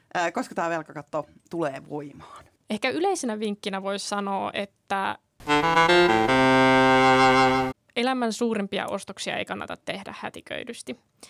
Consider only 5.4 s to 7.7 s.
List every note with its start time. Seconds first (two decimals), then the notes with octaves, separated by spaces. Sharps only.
5.48 D3
5.62 E3
5.75 E3
5.88 F3
6.08 A2
6.28 C3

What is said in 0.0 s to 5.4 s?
Koska tämä velkakatto tulee voimaan? Ehkä yleisenä vinkkinä voisi sanoa, että